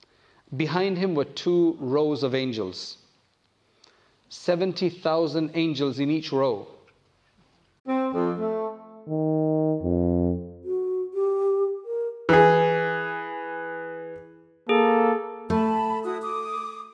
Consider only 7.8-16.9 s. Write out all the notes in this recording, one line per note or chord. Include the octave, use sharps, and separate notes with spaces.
C4
F2
A3
D#3
F2
F#4
G4
A#4
E3 G#4
A#3 G#4 A4
A3 A5 B5
E4 F#4 D#6
D6 D#6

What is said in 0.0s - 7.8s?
Behind him were two rows of angels. 70,000 angels in each row.